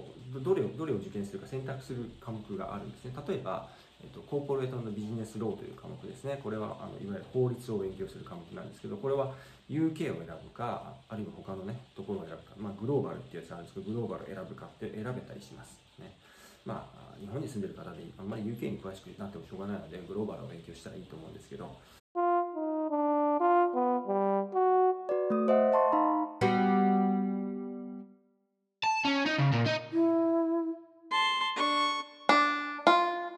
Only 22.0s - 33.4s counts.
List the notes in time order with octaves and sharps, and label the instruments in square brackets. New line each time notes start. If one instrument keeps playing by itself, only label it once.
[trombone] F4
D#4
D4
F4
B3
G3
F#4
[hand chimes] F#4 B4 D5
A3 D#6
C5 D#5 E5 F#5
D#5 A5 C6 C#6
D#4 F5 A#5 B5
[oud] G3 B3 F#4
[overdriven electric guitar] A5
C#4
D#4
C#3
A#2
D#4
[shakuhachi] E4
[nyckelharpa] A5 C6
D4 C#6
[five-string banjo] D4
F4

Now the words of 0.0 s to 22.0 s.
どれをどれを受験するか選択する科目があるんですね。例えば、えっと、コーポレートのビジネスローという科目ですね。これはあのいわゆる法律を勉強する科目なんですけどこれは UK を選ぶかあるいは他のねところを選ぶか、まあ、グローバルってやつなんですけどグローバルを選ぶかって選べたりします。ね。まあ、日本に住んでる方であんまり UK に詳しくなってもしょうがないのでグローバルを勉強したらいいと思うんですけど